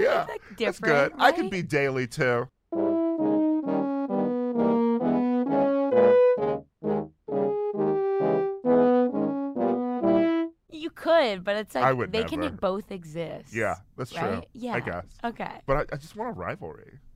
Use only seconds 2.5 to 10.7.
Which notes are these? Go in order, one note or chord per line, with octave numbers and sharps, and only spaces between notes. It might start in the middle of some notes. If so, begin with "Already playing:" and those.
G#2 G3 E4
D#2 C#3 G#3 D#4
D#2 D#3 G3 C#4
G2 D#3 G3 B3
G#2 E3 G3 A#3
G2 E3 G#3 B3
E2 D#3 G#3 C#4
A#2 G#3 B4
D#2 C#3 G#3
D#2 D#3 G#3
D#2 C#3 G3 G#4
D#2 D#3 G#3 G4
D#2 C#3 E3 G#3
G#2 E3 G#3 B3
G#2 D#3 G#3 C#4
A#2 G3 B3
A#2 G3 E4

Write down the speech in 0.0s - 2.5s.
Yeah, it's like different. good. I could be daily too.